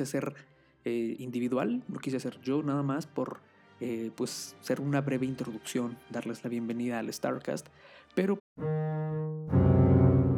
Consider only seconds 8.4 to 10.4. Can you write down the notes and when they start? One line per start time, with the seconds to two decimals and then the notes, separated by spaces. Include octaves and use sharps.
8.57 D#3
9.50 C#2 F#2 C3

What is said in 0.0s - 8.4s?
hacer eh, individual, lo quise hacer yo nada más por eh, pues ser una breve introducción, darles la bienvenida al Starcast, pero